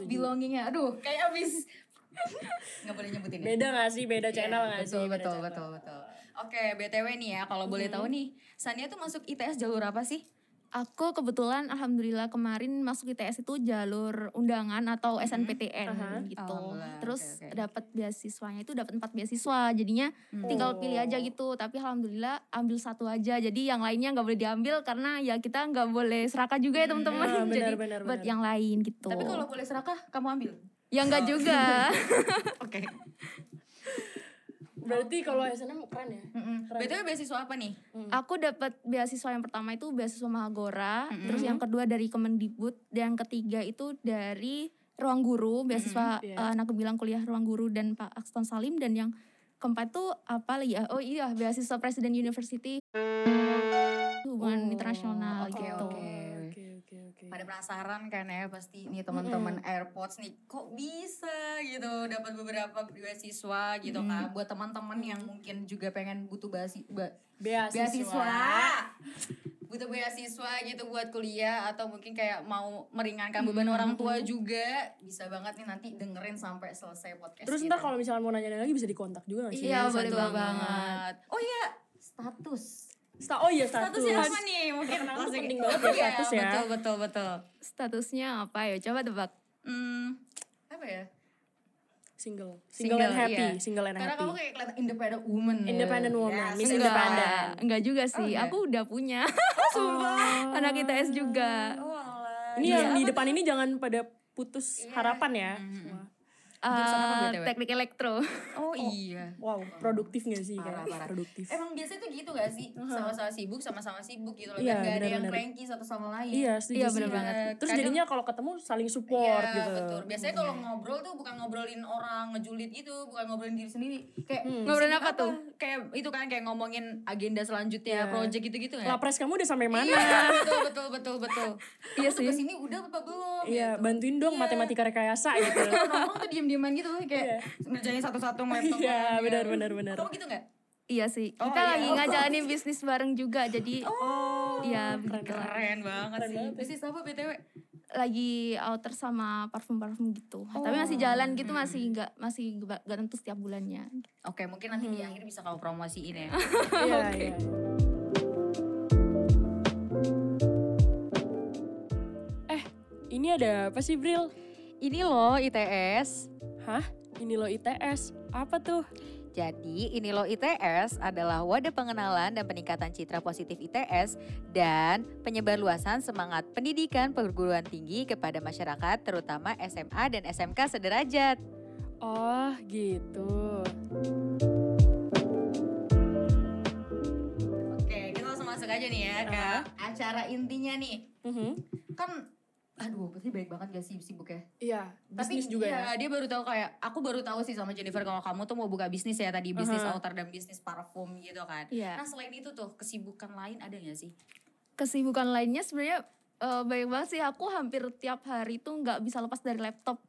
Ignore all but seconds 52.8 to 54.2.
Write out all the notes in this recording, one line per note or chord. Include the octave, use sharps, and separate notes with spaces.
A3
A#3
F#5